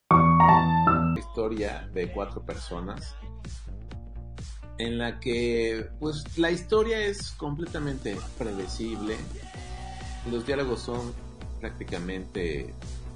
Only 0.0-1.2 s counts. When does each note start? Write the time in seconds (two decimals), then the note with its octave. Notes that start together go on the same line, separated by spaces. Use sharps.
0.11 E2 C#6
0.40 A#5
0.48 E2 A5
0.87 E2 E6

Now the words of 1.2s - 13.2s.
historia de cuatro personas en la que pues la historia es completamente predecible. Los diálogos son prácticamente